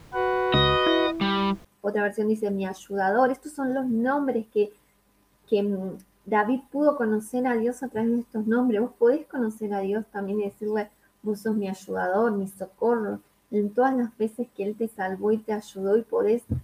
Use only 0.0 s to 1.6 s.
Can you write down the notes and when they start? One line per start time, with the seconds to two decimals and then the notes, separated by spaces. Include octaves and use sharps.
0.13 F#4 B4 F#5
0.54 C#2 D#5
0.86 E4
1.21 G3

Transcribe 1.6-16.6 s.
Otra versión dice mi ayudador. Estos son los nombres que, que David pudo conocer a Dios a través de estos nombres. Vos podés conocer a Dios también y decirle, vos sos mi ayudador, mi socorro. En todas las veces que Él te salvó y te ayudó y podés